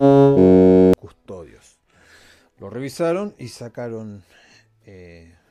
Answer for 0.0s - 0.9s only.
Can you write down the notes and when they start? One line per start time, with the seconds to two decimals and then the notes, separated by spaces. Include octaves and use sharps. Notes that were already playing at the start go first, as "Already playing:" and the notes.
Already playing: C#3
0.37 F#2